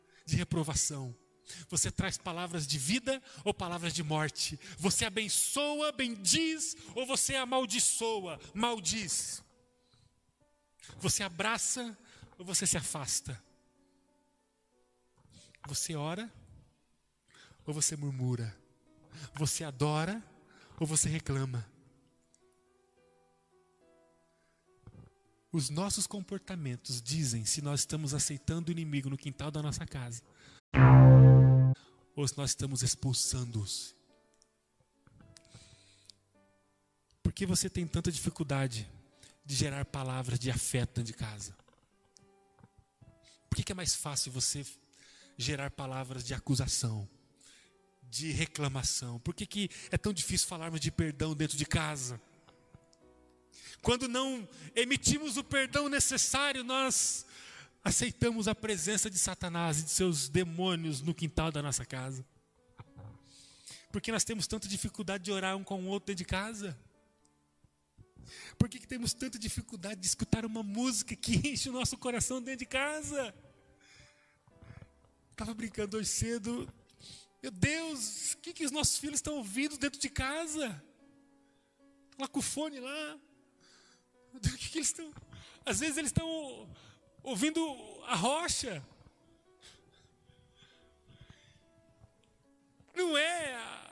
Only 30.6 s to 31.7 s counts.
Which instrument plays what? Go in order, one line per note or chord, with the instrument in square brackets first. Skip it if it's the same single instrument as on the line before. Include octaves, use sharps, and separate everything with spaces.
[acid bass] C2 [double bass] C3